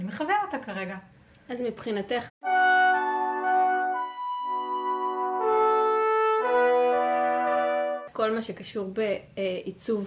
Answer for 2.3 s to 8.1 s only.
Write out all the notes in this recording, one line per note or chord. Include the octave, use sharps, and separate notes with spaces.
B3 D4 F#4 F#5
A5
F#5
B5
B3 D4 F#4
A4
B3 E4 B4
D5
D5